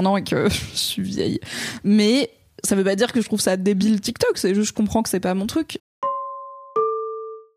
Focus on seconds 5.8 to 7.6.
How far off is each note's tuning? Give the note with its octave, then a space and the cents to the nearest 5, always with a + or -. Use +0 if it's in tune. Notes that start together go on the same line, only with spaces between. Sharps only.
C#5 +0 C6 +0
A4 +15 D6 +20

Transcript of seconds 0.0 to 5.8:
ans et que je suis vieille. Mais ça veut pas dire que je trouve ça débile TikTok, c'est juste je comprends que c'est pas mon truc.